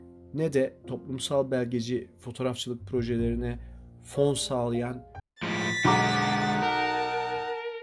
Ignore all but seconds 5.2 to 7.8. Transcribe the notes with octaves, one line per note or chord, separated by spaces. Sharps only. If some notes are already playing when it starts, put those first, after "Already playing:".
A2 F3 G#3 A6 B6
B1 D3 G#3 D#4 F#5 A#5 D6
A#4 A5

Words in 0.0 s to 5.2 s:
ne de toplumsal belgeci fotoğrafçılık projelerine fon sağlayan